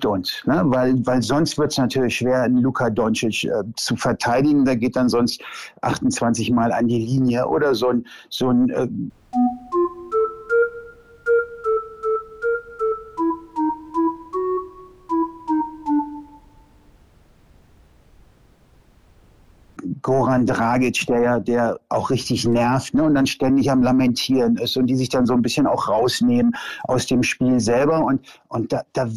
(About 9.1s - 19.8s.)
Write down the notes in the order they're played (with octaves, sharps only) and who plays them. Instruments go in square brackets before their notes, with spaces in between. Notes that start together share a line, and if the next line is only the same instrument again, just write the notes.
[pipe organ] B3
F4
A4
A#4
A#4
A4
A4
A#4
A4
E4
D#4
E4
F#4
E4
D#4
D4